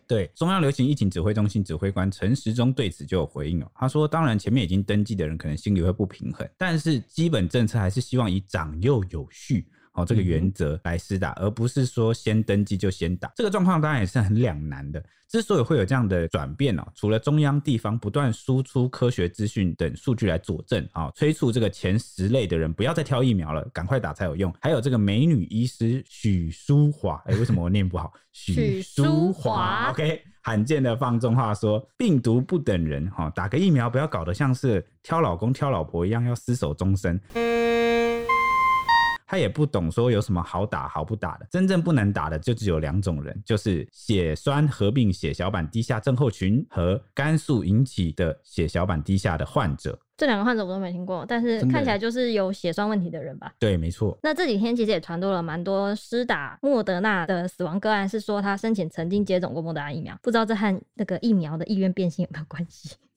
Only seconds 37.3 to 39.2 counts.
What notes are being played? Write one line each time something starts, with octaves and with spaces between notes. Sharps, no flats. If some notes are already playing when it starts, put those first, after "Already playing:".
A#3
C6
A#5